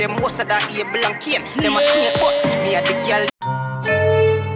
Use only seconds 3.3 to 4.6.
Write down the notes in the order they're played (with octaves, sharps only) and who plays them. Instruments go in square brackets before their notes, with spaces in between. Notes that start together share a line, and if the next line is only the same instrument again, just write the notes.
[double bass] C3 G3 [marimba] A#5
[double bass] G2 C#3 [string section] A4 [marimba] D#5 A6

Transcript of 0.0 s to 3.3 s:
Them most of that able and cane. Them a snake, but me a the girl.